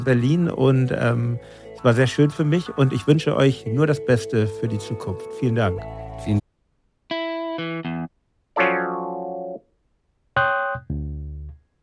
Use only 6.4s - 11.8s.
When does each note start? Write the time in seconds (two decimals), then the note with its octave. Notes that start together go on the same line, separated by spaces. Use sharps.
7.11 E4
7.58 E3
7.85 E2
8.56 F3 F#3 C#4 F4 A4 D5
10.36 C#5 G5 C6 D#6 F#6 G6
10.90 D2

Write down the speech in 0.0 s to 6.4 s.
Berlin. Und ähm, es war sehr schön für mich und ich wünsche euch nur das Beste für die Zukunft. Vielen Dank. Vielen